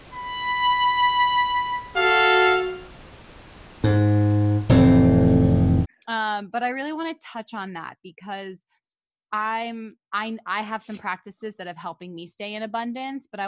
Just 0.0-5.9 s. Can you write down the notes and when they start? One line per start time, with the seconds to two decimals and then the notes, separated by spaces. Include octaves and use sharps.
0.14 B5
1.96 F#4 A4 F5
3.84 G#2
4.69 F1 A2 E3 C4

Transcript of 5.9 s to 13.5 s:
Um but I really want to touch on that because I'm I I have some practices that have helping me stay in abundance, but I